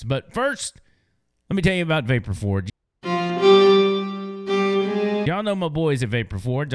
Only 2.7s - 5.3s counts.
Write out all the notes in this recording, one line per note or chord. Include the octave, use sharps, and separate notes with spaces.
F3 F4
G3 G4
G3 G4
G#3 G#4